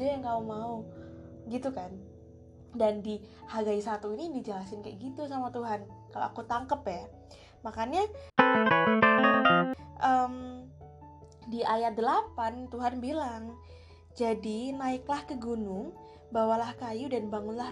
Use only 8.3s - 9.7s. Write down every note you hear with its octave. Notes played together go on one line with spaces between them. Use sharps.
C4 A4 B4
A3
C5
E3 B4 C#5
A3
A3 C5 D5
C4
C#5 D#5
C4
F3 D#5 F5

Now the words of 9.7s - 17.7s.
um, di ayat 8 Tuhan bilang jadi naiklah ke gunung bawalah kayu dan bangunlah